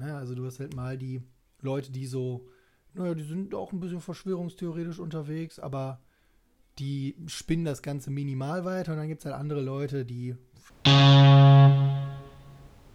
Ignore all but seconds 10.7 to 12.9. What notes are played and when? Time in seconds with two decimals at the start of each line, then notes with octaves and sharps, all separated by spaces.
10.86 C#3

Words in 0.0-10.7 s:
Ne? Also du hast halt mal die Leute, die so, naja, die sind auch ein bisschen verschwörungstheoretisch unterwegs, aber die spinnen das Ganze minimal weiter und dann gibt es halt andere Leute, die